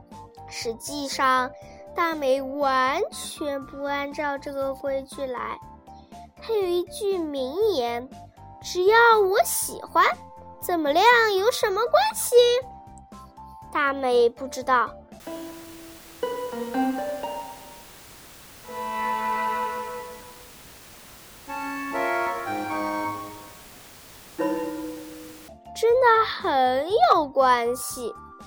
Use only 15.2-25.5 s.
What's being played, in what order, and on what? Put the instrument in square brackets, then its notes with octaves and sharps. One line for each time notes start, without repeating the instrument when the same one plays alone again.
[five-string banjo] E4
B4
A#3
C4
D5
A#5
[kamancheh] A3 B4
[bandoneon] C#4 C#5 A5
F4 A#4 C#5 E5
G#2 G5
G#2 D#4 C#6
[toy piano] D#4 E4 B4 C#5 B5